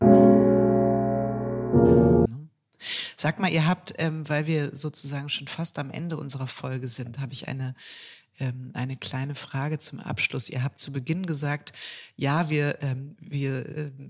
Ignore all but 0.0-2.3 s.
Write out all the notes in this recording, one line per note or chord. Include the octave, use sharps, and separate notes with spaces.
B1 B2 G#3 C#4
E1 E2 C#3 F3 A#3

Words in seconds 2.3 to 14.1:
Ne? Sag mal, ihr habt, ähm, weil wir sozusagen schon fast am Ende unserer Folge sind, habe ich eine ähm, eine kleine Frage zum Abschluss. Ihr habt zu Beginn gesagt, ja, wir, ähm, wir äh,